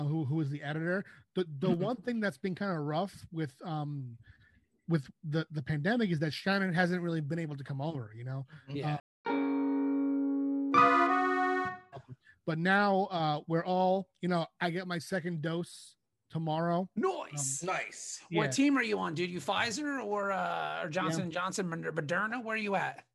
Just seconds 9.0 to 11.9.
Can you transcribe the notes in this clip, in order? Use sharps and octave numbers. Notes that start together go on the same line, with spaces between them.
C#4 G#4 A#4
F4 B4 D6 D#6
F#4